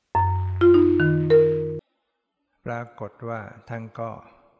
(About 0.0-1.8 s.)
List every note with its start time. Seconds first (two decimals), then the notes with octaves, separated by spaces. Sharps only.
0.15 F#2
0.61 F4
0.74 D#4
1.00 D#3
1.30 A#4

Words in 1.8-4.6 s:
ปรากฏว่าท่านก็